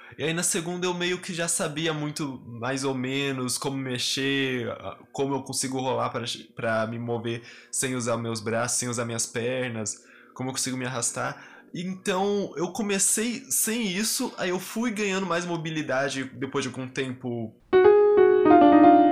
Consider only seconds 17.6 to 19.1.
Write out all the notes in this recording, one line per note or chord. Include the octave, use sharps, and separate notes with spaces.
F#4
G#4
F#4
D#4
F4
D4
D#4
F4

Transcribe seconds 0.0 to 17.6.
E aí na segunda eu meio que já sabia muito mais ou menos como mexer, ah, como eu consigo rolar para me mover sem usar meus braços, sem usar minhas pernas, como eu consigo me arrastar. Então eu comecei sem isso, aí eu fui ganhando mais mobilidade depois de algum tempo,